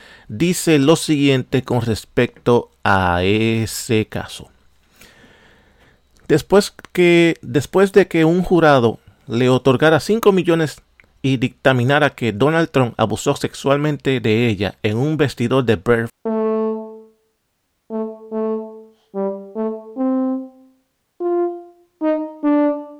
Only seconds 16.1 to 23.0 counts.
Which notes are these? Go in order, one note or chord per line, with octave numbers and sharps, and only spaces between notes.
A3
A3
A3
G3
A3
C4
F4
D#4
D4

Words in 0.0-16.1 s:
dice lo siguiente con respecto a ese caso. Después, que, después de que un jurado le otorgara 5 millones y dictaminara que Donald Trump abusó sexualmente de ella en un vestidor de